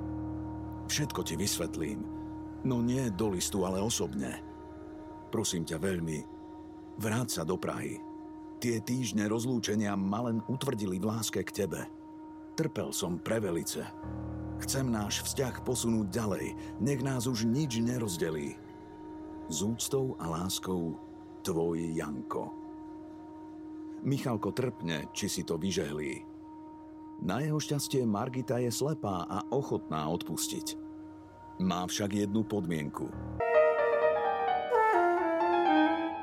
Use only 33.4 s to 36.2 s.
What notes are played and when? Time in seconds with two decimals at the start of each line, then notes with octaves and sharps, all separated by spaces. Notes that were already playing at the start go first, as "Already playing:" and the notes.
Already playing: A#4 E5 F5
33.54 D#5
33.78 D5
33.92 D5
34.02 D#5
34.16 G#5
34.24 G5
34.39 G5
34.48 F#5
34.70 B4
34.75 A4
34.94 F4 A#5
35.17 E4 F#4 A5
35.40 F4 A5
35.53 G#5
35.64 D#4 F4 G5
35.77 G#5
35.86 E4